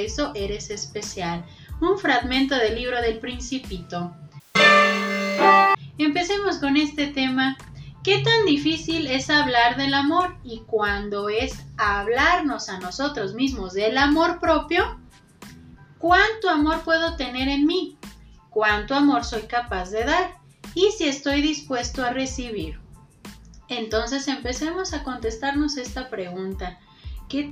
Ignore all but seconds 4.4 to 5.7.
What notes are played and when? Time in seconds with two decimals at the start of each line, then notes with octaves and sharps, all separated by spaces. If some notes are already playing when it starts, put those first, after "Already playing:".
4.55 G3 D5
5.37 G4 A5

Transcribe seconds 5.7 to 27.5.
Empecemos con este tema. ¿Qué tan difícil es hablar del amor? Y cuando es hablarnos a nosotros mismos del amor propio, ¿cuánto amor puedo tener en mí? ¿Cuánto amor soy capaz de dar? Y si estoy dispuesto a recibir. Entonces empecemos a contestarnos esta pregunta. ¿Qué